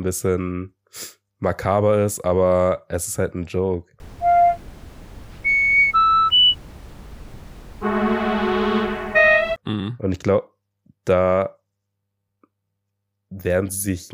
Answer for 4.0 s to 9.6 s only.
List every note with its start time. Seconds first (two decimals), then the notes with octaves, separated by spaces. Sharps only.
4.22 F5
5.45 C#7
5.94 E6
6.31 F#7
7.81 G#3 A3 F#4
9.15 D#5 E5